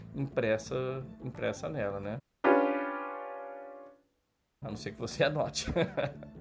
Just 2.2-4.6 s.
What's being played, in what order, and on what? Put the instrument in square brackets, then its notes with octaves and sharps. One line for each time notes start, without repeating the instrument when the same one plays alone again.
[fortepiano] C#4 D4 F4 G4 B4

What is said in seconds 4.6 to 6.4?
A não ser que você anote.